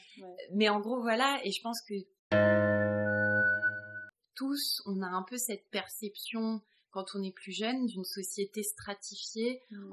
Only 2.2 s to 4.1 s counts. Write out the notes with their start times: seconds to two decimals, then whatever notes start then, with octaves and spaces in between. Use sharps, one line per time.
2.32 G#2 A6
3.05 F#6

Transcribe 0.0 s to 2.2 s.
ouais. Mais en gros, voilà, et je pense que